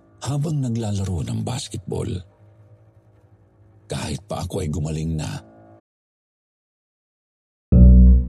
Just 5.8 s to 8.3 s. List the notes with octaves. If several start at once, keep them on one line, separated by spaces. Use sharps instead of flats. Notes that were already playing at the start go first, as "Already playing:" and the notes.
B1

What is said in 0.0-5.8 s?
habang naglalaro ng basketball. Kahit pa ako ay gumaling na,